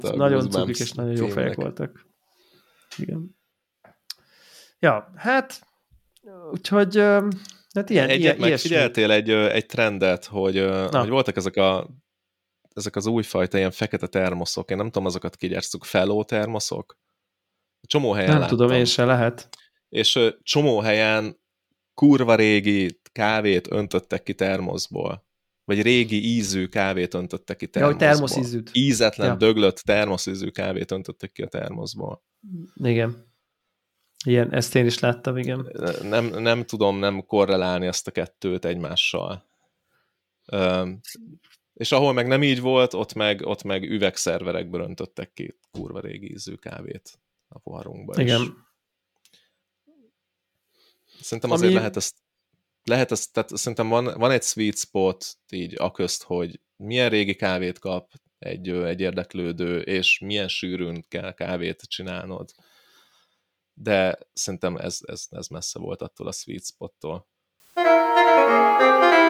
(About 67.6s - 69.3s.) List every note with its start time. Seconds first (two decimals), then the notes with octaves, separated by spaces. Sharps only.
67.77 F4
67.84 E4 A#4
68.16 F4
68.27 E4
68.37 C#4
68.48 A#3 G#4
68.79 C4 G4
69.02 F4
69.11 E4